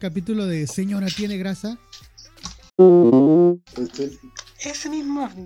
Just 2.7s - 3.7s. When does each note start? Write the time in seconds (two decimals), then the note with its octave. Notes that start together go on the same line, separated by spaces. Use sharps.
2.79 F#3
2.90 F3
3.03 A#2
3.12 C3
3.20 C#3
3.27 D#3
3.35 F3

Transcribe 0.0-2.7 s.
capítulo de Señora tiene grasa.